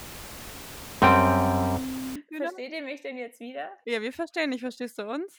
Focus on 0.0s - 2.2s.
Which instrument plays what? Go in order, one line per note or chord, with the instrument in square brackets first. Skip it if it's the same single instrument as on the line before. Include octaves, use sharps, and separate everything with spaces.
[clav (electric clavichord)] F#2 G3 G5 [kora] C4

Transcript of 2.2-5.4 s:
Versteht ihr mich denn jetzt wieder? Ja, wir verstehen dich. Verstehst du uns?